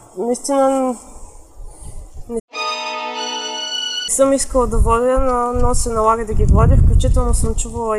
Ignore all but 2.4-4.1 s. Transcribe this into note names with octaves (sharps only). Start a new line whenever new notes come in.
B3 D#4 A4 D#6
F#6